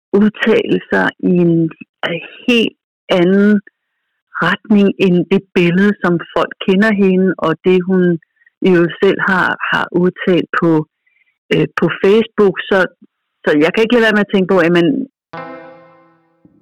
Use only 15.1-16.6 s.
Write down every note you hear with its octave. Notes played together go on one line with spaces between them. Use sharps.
E3 C4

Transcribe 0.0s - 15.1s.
udtalelser i en helt anden retning end det billede, som folk kender hende, og det hun jo selv har, har udtalt på, øh, på Facebook. Så, så jeg kan ikke lade være med at tænke på, at man,